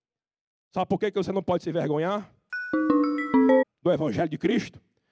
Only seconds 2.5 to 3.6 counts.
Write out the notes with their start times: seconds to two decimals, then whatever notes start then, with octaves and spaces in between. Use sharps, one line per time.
2.53 F#6
2.73 D#4
2.90 D4
3.04 E6
3.18 B6
3.34 C4
3.49 C5